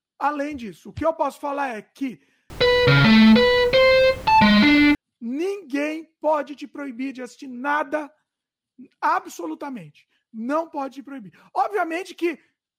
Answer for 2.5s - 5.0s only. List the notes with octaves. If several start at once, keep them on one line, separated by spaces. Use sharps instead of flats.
B4
C#3
A3
B4
C5
A5
G#3
D4